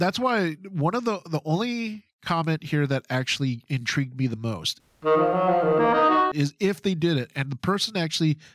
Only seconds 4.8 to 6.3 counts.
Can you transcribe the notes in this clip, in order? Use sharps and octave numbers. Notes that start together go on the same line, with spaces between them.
D#3
F3
F#3
F3
D#3
A#3
D#4
F#4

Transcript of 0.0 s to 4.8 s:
That's why one of the the only comment here that actually intrigued me the most